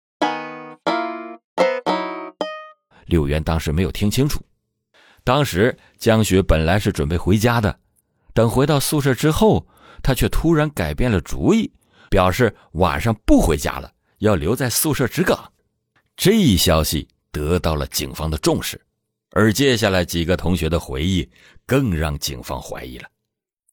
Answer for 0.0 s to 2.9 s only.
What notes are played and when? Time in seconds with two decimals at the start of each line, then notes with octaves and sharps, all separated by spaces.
0.22 D#3 B3 G#5 B5
0.87 A#3 E4 F4
1.58 B3 C5 E5 A#5
1.86 F#3 D#4 E4
2.41 D#5